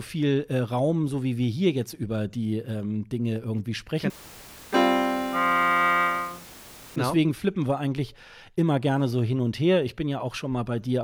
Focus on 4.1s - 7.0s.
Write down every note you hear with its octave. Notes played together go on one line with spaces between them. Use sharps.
G3 C4 F4
F3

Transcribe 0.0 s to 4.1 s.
viel äh, Raum, so wie wir hier jetzt über die ähm, Dinge irgendwie sprechen.